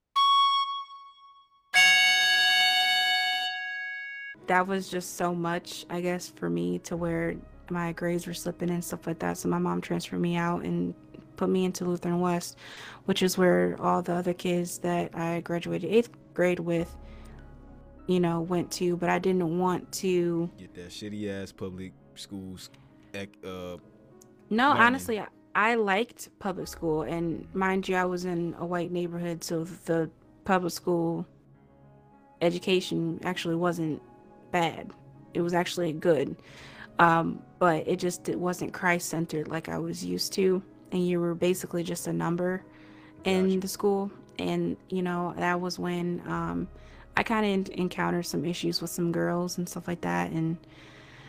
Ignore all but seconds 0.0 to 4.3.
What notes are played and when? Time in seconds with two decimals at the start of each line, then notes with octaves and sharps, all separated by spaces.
0.16 C#6
1.74 F#5 G#6 C#7 F7